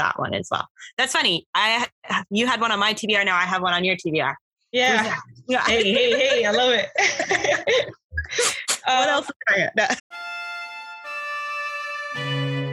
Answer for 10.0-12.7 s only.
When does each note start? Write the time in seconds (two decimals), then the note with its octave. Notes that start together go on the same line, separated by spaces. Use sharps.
10.12 F5 A5
11.05 D5 E6
12.15 C#3 B4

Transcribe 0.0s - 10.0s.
that one as well. That's funny. I you had one on my TBR. Now I have one on your TBR. Yeah. yeah. Hey, hey, hey! I love it. what uh, else?